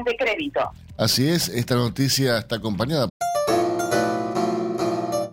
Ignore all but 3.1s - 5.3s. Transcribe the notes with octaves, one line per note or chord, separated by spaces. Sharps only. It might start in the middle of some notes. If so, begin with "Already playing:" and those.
F5
D5
B1 A2 F3 A4 C#5
F5
B1 A2 F3 B4 D5
B1 A2 F3
B1 A2 F3
D5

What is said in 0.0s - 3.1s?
de crédito. Así es, esta noticia está acompañada